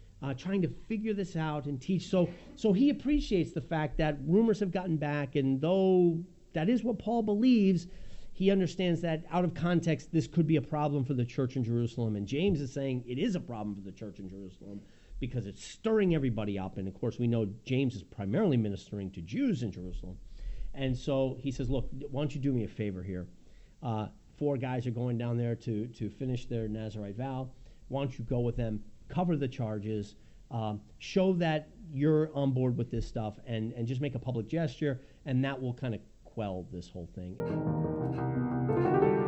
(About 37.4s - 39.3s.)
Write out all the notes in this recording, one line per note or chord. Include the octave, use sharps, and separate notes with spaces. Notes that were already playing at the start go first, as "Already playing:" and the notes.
Already playing: E1 A#4
D#3
D#2
D#3
C2
C2
B2
C2
C#2 A4
F4
D#3 F#4
G4
G3 A4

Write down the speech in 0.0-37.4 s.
uh, trying to figure this out and teach. So, so he appreciates the fact that rumors have gotten back, and though that is what Paul believes, he understands that out of context, this could be a problem for the church in Jerusalem. And James is saying it is a problem for the church in Jerusalem because it's stirring everybody up. And of course, we know James is primarily ministering to Jews in Jerusalem. And so he says, Look, why don't you do me a favor here? Uh, four guys are going down there to, to finish their Nazarite vow. Why don't you go with them, cover the charges, um, show that you're on board with this stuff, and, and just make a public gesture, and that will kind of quell this whole thing.